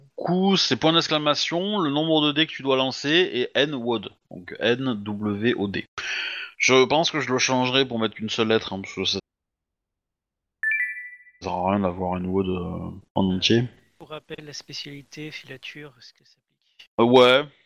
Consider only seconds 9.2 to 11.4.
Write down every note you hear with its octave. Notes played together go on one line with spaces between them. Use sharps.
A6
D7
B6